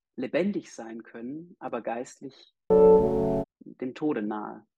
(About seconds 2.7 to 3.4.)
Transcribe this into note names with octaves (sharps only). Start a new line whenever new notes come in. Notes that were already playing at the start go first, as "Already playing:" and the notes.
Already playing: F#3 B3 D4 A4 C#5
C#3 F#3 A3